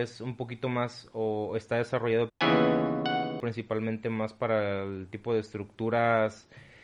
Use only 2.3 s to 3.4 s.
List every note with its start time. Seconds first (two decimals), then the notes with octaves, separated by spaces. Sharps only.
2.41 D#2 C#3 E3 B3 G#5
3.06 F#5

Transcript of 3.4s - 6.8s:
principalmente más para el tipo de estructuras,